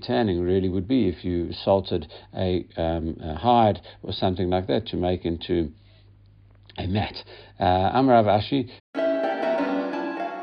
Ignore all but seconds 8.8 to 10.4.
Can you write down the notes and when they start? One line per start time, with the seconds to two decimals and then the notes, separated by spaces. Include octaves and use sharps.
8.95 C#4 E4 G4 E5
9.23 A#3 G4 A4 D5 G5
9.42 F3 B3 F#4 E5 A#5
9.58 G3 B3 C#4 D4 F4
9.93 E4 G#5 A5
10.17 F#4 F5